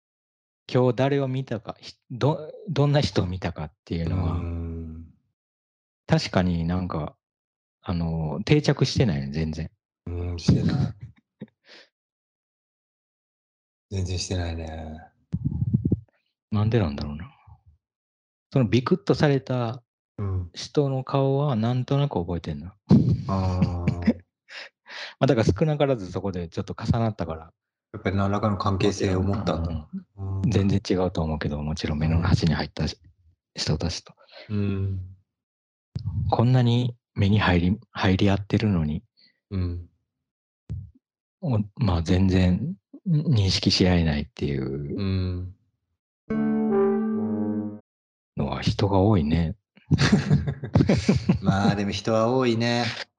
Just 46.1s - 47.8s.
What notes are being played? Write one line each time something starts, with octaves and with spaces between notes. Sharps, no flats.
D3 A3
G4
G#2